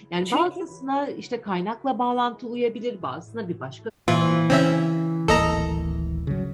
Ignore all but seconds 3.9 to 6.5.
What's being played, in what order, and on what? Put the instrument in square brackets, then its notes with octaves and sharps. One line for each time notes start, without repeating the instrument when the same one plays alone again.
[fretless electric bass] A#2 [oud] E3 [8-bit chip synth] F4
[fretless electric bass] C#3 [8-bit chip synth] C4 C#4 E5
[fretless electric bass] D1 G#1 A#3 [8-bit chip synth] A4 D#5 A#5
[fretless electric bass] C#3 F#3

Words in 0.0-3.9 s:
yani çünkü... bazısına işte kaynakla bağlantı uyabilir, bazısına bir başka